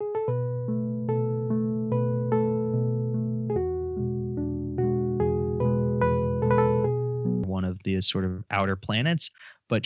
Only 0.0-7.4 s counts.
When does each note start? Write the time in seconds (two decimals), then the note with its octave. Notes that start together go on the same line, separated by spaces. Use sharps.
0.01 G#4
0.15 A4
0.28 B2 B4
0.68 A3
1.09 B2 A4
1.51 A3
1.91 B2 B4
2.32 A3 A4
2.74 B2
3.14 A3
3.50 G#4
3.55 E2 F#4
3.97 B2 G#3
4.37 E2 D4
4.78 B2 F#4
4.83 G#3
5.20 E2 G#4
5.60 B2 G#3 B4
6.02 E2 B4
6.42 B2 G#3 A4
6.51 B4
6.58 A4
6.84 B2 G#4
7.25 F#3 B3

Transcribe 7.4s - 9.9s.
one of the sort of outer planets, but